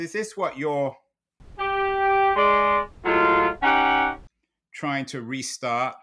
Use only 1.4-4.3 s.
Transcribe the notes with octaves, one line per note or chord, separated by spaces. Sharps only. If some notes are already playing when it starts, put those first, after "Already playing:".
G4
G#3 D5 C6
A2 F#3 G#3 F4
C#4 D#4 G4 F#5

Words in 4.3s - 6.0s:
trying to restart?